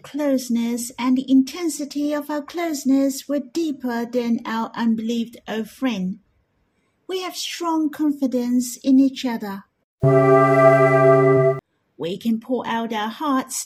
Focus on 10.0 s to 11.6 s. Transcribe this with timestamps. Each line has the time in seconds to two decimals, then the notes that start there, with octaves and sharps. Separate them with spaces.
10.03 C#3 G4 E5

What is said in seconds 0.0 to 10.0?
closeness and the intensity of our closeness were deeper than our unbelieved old friend. We have strong confidence in each other.